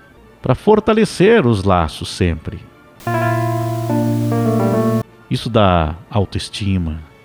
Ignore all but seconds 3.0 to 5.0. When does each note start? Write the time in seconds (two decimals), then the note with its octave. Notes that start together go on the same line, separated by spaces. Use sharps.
3.07 A#2 F4
3.14 E4
3.21 F4
3.89 A#2 D4
4.32 A#3
4.46 A3
4.59 G3
4.73 A#2 A3